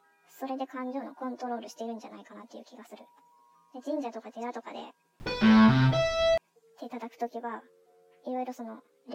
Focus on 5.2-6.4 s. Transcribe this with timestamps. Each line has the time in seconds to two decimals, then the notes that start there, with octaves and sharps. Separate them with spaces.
5.27 B4
5.42 A2
5.69 C3
5.93 E5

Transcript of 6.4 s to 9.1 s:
手叩くときは、いろいろその